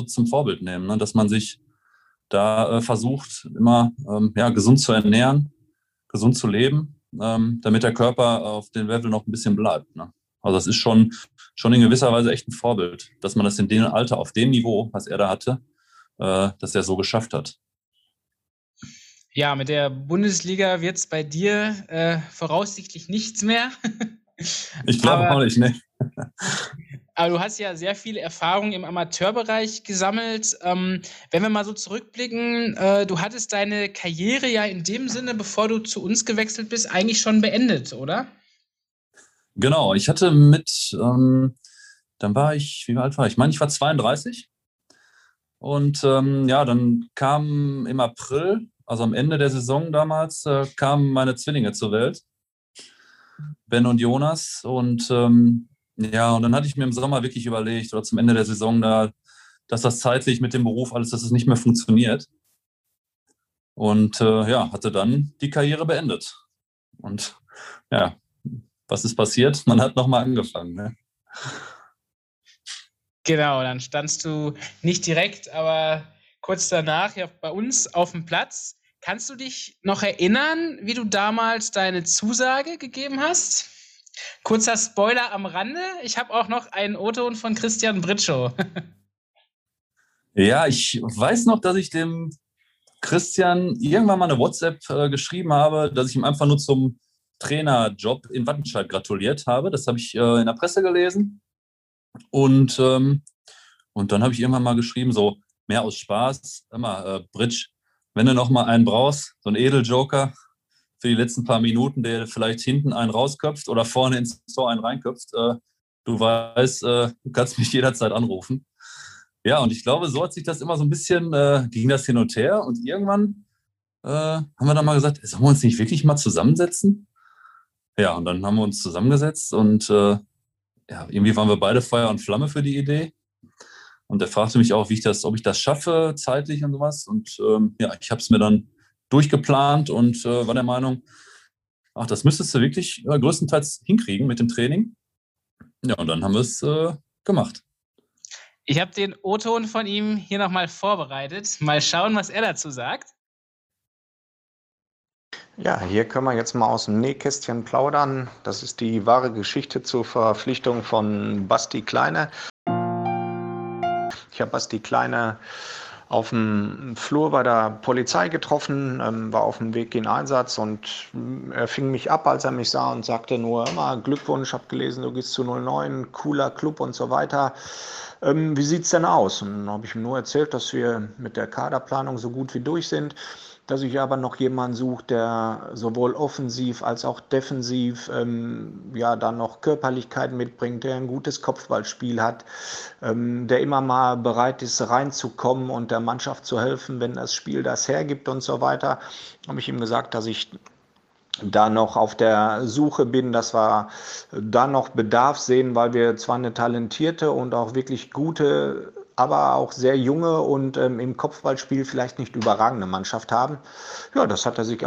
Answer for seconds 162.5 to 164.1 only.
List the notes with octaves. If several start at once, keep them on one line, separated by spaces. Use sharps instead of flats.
A#2 F3 F5
G5
F5